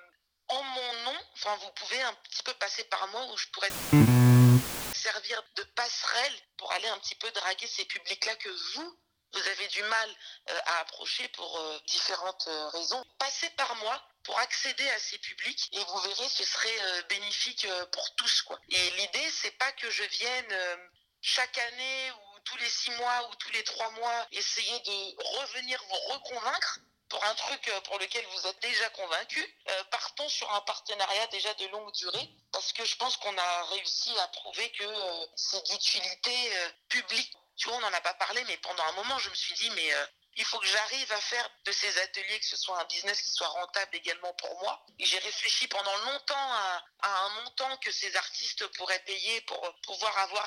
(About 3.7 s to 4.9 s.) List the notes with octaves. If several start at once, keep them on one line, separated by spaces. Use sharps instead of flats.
D3
A2
B2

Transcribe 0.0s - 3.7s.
en mon nom, enfin vous pouvez un petit peu passer par moi où je pourrais